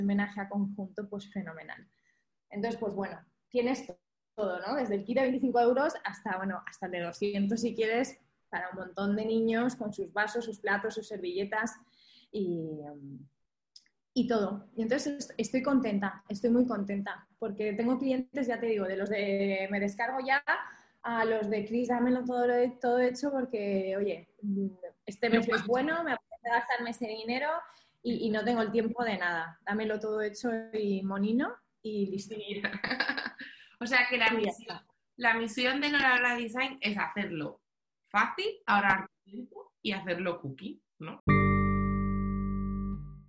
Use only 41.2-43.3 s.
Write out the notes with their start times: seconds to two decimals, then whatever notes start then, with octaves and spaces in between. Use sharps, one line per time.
41.27 G1 D3 G3 D6 A#6 C7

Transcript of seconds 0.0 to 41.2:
menaje a conjunto, pues fenomenal. Entonces, pues bueno, tienes todo, ¿no? Desde el kit de 25 euros hasta, bueno, hasta el de 200 si quieres, para un montón de niños con sus vasos, sus platos, sus servilletas y, y todo. Y entonces estoy contenta, estoy muy contenta, porque tengo clientes, ya te digo, de los de me descargo ya a los de Cris, dámelo todo, todo hecho porque, oye, este mes es bueno, me apetece gastarme ese dinero y, no tengo el tiempo de nada. Dámelo todo hecho y monino y listo. o sea que la misión, la misión de Nora Design es hacerlo fácil, ahorrar tiempo y hacerlo cookie, ¿no?